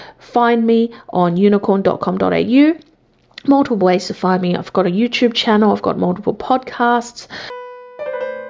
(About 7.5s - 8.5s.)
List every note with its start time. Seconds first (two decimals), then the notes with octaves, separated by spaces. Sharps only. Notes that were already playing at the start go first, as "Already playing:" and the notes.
Already playing: B4
7.99 D5
8.06 C5
8.13 B4
8.21 C5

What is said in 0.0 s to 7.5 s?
find me on unicorn.com.au multiple ways to find me. I've got a YouTube channel, I've got multiple podcasts,